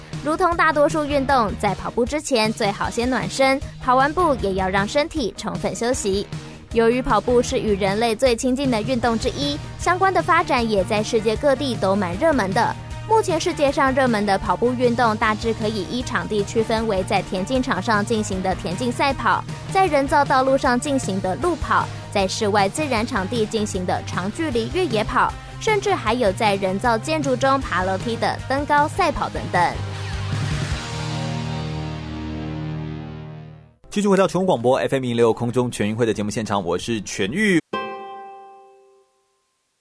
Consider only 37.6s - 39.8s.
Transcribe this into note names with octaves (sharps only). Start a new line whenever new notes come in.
G4 C5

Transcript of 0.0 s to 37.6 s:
如同大多数运动，在跑步之前最好先暖身，跑完步也要让身体充分休息。由于跑步是与人类最亲近的运动之一，相关的发展也在世界各地都蛮热门的。目前世界上热门的跑步运动大致可以依场地区分为在田径场上进行的田径赛跑，在人造道路上进行的路跑，在室外自然场地进行的长距离越野跑，甚至还有在人造建筑中爬楼梯的登高赛跑等等。继续回到全国广播 FM 一六空中全运会的节目现场，我是全玉。